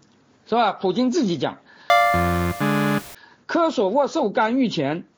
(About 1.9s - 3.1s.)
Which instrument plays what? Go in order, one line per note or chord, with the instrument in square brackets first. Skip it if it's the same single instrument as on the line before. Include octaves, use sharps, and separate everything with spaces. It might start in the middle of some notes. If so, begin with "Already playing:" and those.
Already playing: [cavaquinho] D5 F5
[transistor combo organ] F2
D3 G#3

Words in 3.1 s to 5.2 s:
科索沃受干预前。